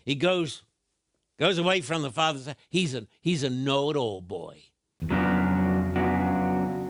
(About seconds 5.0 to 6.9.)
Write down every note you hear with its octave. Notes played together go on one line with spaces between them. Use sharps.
E2
F2 C#3 F#3 B3 D4 F#4
C#3 F#3 B3 D4 F#4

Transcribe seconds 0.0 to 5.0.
He goes goes away from the father's. He's a, he's a know it all boy.